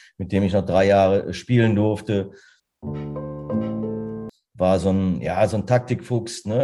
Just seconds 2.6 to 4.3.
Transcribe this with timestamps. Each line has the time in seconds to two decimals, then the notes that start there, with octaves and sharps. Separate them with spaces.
2.82 D2 D3
3.16 C5
3.49 A1 A2 C5
3.83 A4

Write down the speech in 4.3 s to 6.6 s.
war so ein, ja, so ein Taktikfuchs, ne?